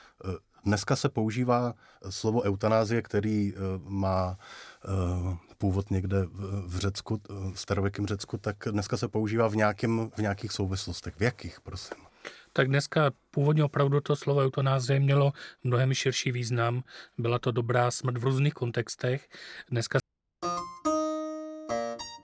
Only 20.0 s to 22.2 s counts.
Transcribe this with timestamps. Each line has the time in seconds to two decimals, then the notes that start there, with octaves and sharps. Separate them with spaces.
20.43 F3
20.57 C6
20.85 D#4
21.69 A#2
21.99 A#5